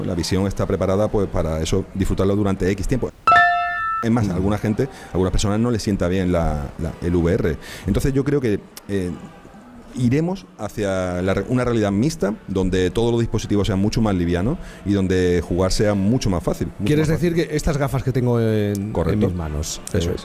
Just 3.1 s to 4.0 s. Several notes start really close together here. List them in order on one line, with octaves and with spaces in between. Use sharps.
E6 F5 A6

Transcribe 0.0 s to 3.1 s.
la visión está preparada pues para eso disfrutarlo durante X tiempo.